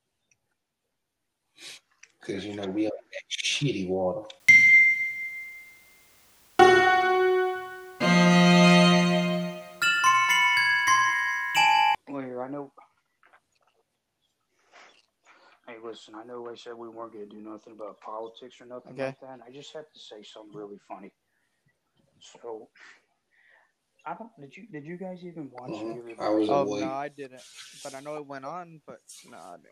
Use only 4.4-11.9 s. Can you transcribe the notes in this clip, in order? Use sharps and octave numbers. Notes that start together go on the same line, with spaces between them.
C7
F#4
F3 D#5
F6 A6 E7 F#7
C6 C#7
B5 A6 C7 C#7 F#7
G#6
C6 G#6 A#6 C7
G#5 A5 D7 E7 F#7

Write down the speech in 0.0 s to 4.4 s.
Because, you know, we have that shitty water.